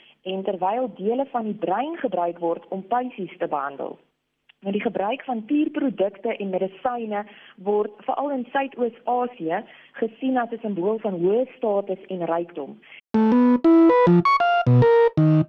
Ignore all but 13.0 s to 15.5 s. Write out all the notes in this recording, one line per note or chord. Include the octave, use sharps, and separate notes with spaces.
A3
B3
E4
B4
F3
C#6
F5
B2
A#4
D#3